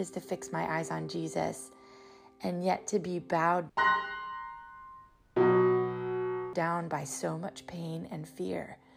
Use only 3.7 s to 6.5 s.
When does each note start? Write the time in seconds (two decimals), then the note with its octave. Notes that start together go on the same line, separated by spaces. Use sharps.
3.77 A#5 C6 F#6 A#6
5.36 B2 F#3